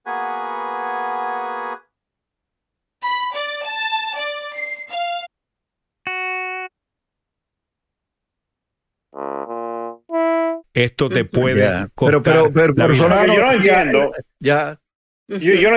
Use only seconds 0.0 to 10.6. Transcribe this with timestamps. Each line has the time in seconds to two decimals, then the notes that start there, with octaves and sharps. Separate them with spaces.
0.06 A#3 B3 F#4 G#4 B4 G#5
3.03 B5
3.34 D5
3.65 A5
4.17 D5
4.56 C7
4.92 F5
6.07 F#4
9.15 C#2
9.47 A#2
10.12 E4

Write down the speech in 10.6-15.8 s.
Esto te puede Ya. costar Pero, pero, pero, la vida. personal, Porque yo no entiendo. Ya. Ujú. Yo, yo no